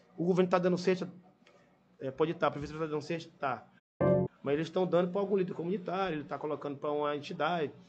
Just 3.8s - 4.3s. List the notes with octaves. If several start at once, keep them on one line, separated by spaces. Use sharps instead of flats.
F#2 C#3 F3 C5 D5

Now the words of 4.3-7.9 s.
Mas eles estão dando para algum líder comunitário, ele está colocando para uma entidade,